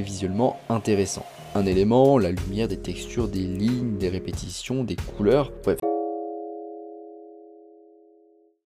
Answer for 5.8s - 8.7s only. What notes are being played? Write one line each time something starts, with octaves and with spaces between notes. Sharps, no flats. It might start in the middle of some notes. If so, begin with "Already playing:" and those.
E4 G#4 C#5 D5 F5 F#5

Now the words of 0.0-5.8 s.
visuellement intéressant un élément, la lumière, des textures, des lignes, des répétitions, des couleurs, bref,